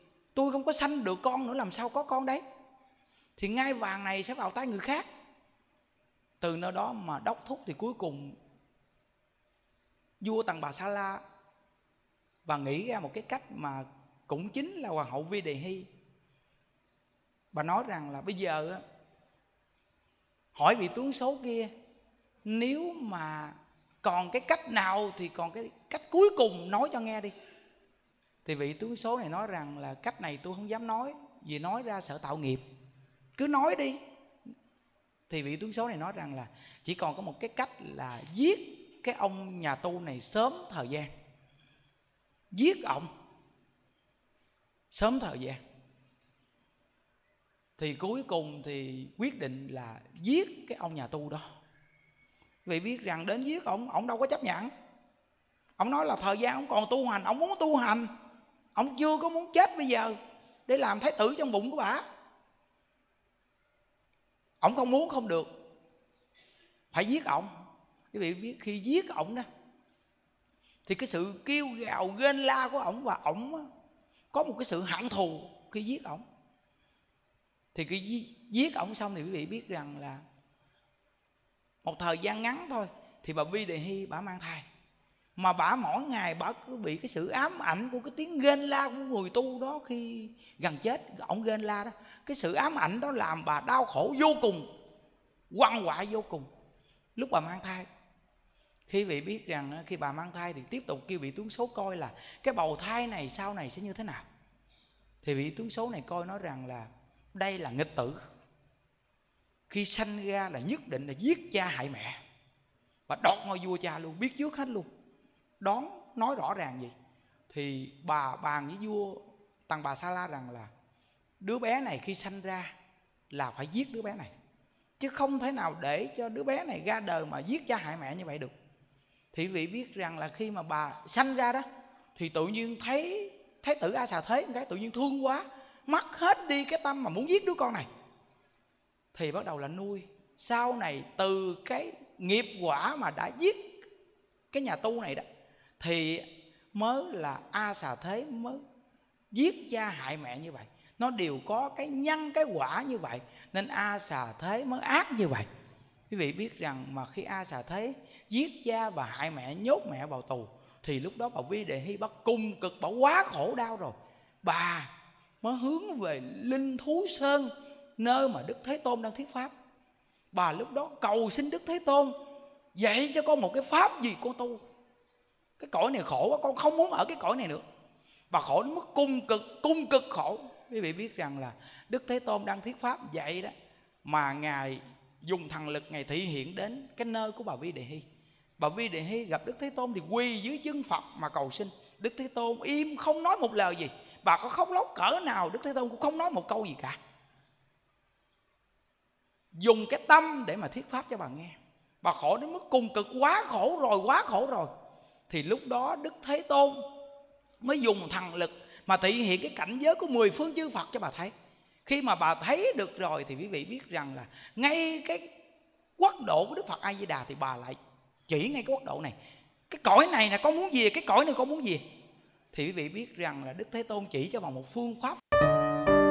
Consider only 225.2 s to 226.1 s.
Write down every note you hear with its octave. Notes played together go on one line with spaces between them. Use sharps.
D5
D3 D#5
G3 D4 D5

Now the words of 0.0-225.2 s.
tôi không có sanh được con nữa, làm sao có con đấy? Thì ngai vàng này sẽ vào tay người khác. Từ nơi đó mà đốc thúc thì cuối cùng vua tần bà sa la và nghĩ ra một cái cách mà cũng chính là hoàng hậu vi đề hy. Bà nói rằng là bây giờ hỏi vị tướng số kia, nếu mà còn cái cách nào thì còn cái cách cuối cùng nói cho nghe đi. Thì vị tướng số này nói rằng là, cách này tôi không dám nói, vì nói ra sợ tạo nghiệp. Cứ nói đi. Thì vị tướng số này nói rằng là, chỉ còn có một cái cách là giết cái ông nhà tu này sớm thời gian. Giết ông sớm thời gian thì cuối cùng thì quyết định là giết cái ông nhà tu đó. Vì biết rằng đến giết ông ông đâu có chấp nhận. Ông nói là thời gian ông còn tu hành, ông muốn tu hành. Ông chưa có muốn chết bây giờ để làm thái tử trong bụng của bà. Ông không muốn không được. Phải giết ông. Quý vị biết khi giết ông đó, thì cái sự kêu gào ghen la của ổng và ổng có một cái sự hận thù khi giết ổng. Thì khi giết ổng xong thì quý vị biết rằng là một thời gian ngắn thôi thì bà vi đề hy bà mang thai. Mà bà mỗi ngày bà cứ bị cái sự ám ảnh của cái tiếng ghen la của người tu đó khi gần chết, ổng ghen la đó. Cái sự ám ảnh đó làm bà đau khổ vô cùng quăng quại vô cùng. Lúc bà mang thai khi vị biết rằng ờ, khi bà mang thai thì tiếp tục kêu vị tướng số coi là cái bầu thai này sau này sẽ như thế nào. Thì vị tướng số này coi nói rằng là đây là nghịch tử. Khi sanh ra là nhất định là giết cha hại mẹ. Và đọt ngôi vua cha luôn, biết trước hết luôn. Đón, nói rõ ràng gì thì bà bàn với vua, tăng bà sa la rằng là đứa bé này khi sanh ra là phải giết đứa bé này. Chứ không thể nào để cho đứa bé này ra đời mà giết cha hại mẹ như vậy được thì vị biết rằng là khi mà bà sanh ra đó, thì tự nhiên thấy thấy tử a xà thế cái tự nhiên thương quá mất hết đi cái tâm mà muốn giết đứa con này. Thì bắt đầu là nuôi. Sau này từ cái nghiệp quả mà đã giết cái nhà tu này đó, thì mới là a xà thế mới giết cha hại mẹ như vậy. Nó đều có cái nhân, cái quả như vậy, nên a xà thế mới ác như vậy. Quý vị biết rằng mà khi a xà thế giết cha và hại mẹ, nhốt mẹ vào tù. Thì lúc đó bà vi đề hy bà cung cực, bà quá khổ đau rồi. Bà mới hướng về linh thú sơn, nơi mà đức thế tôn đang thuyết pháp. Bà lúc đó cầu xin đức thế tôn dạy cho con một cái pháp gì con tu. Cái cõi này khổ quá, con không muốn ở cái cõi này nữa. Bà khổ đến mức cung cực cung cực khổ. Quý vị biết rằng là đức thế tôn đang thuyết pháp vậy đó, mà ngài dùng thần lực ngài thị hiện đến cái nơi của bà vi đề hy bà vi đề hy gặp đức thế tôn thì quỳ dưới chân phật mà cầu xin. Đức thế tôn im không nói một lời gì. Bà có khóc lóc cỡ nào, đức thế tôn cũng không nói một câu gì cả. Dùng cái tâm để mà thuyết pháp cho bà nghe. Bà khổ đến mức cùng cực, quá khổ rồi, quá khổ rồi. Thì lúc đó đức thế tôn mới dùng thần lực mà thể hiện cái cảnh giới của mười phương chư phật cho bà thấy. Khi mà bà thấy được rồi thì quý vị biết rằng là ngay cái quốc độ của đức phật a di đà thì bà lại chỉ ngay cái quốc độ này. Cái cõi này là con muốn gì cái cõi này con muốn gì? Thì quý vị biết rằng là đức thế tôn chỉ cho bằng một phương pháp